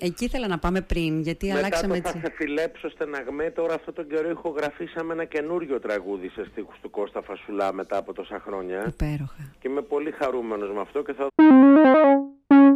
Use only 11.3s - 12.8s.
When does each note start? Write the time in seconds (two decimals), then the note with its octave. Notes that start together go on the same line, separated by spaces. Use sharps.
11.39 D#4
11.51 C4
11.63 C#4
11.76 D#4
11.84 C4
11.94 D#4
12.04 C#4
12.51 C#4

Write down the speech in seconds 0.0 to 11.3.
Εκεί ήθελα να πάμε πριν γιατί μετά αλλάξαμε το θα έτσι. σε φιλέψω στεναγμέ τώρα αυτό τον καιρό ηχογραφήσαμε ένα καινούριο τραγούδι σε στίχους του Κώστα Φασουλά μετά από τόσα χρόνια. Υπέροχα. Και είμαι πολύ χαρούμενος με αυτό και θα